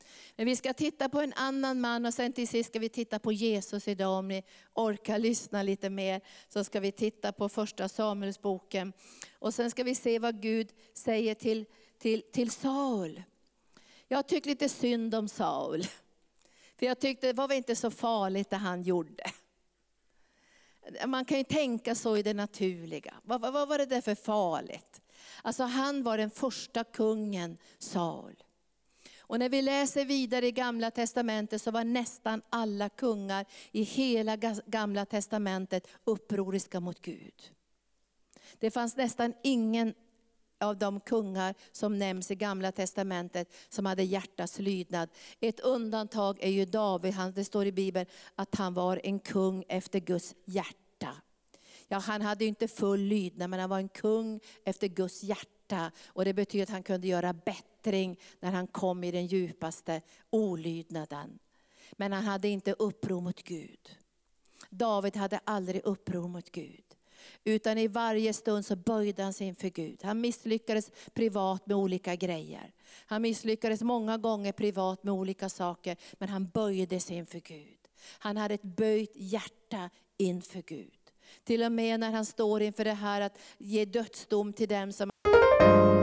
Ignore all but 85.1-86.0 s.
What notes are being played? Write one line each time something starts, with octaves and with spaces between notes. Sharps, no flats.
G#4
A#4
C5
D5
G2 F3 G#3 C5 D#5